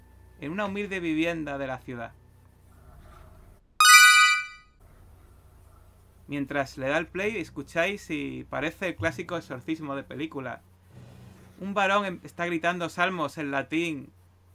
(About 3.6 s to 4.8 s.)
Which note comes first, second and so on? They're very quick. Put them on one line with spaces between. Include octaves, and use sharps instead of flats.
D#6 F#6 B6 D7